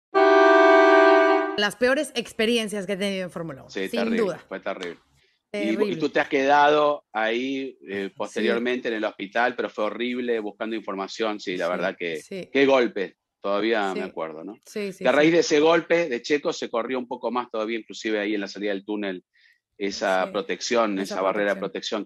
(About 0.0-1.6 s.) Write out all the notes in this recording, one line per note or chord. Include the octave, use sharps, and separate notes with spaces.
D#4 E4 F#4 G4